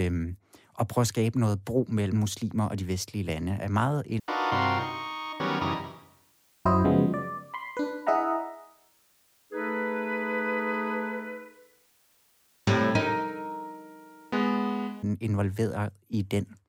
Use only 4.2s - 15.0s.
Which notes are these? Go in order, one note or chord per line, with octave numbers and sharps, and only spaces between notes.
D4 D#4 F4 F#4 A#4 B4
G2 C3 F4 F#4 A#4 C6
D#4 C#6
D#3 F#3 G3 B3 C#4 A#4
F#2 C#3 E3 G3 D#5 A#5
F#2 F#3 E4 C5 D#5
C#3 F3 F#3 G#3 B3
D5
B5 C6
D4 B4
E4 G#4 D#5 E5 F#5 A#5
A3 D#4 G#4 A4 B4
A2 C3 G3
D#4 A#4
G#3 B3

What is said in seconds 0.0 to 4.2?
Øh, at prøve at skabe noget bro mellem muslimer og de vestlige lande, er meget